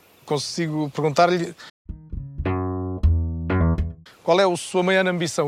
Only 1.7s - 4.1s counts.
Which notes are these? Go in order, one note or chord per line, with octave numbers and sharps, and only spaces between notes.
D#3
D#3
C#3
E2
F#2
E2
F#2
E2
E2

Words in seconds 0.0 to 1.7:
Consigo perguntar-lhe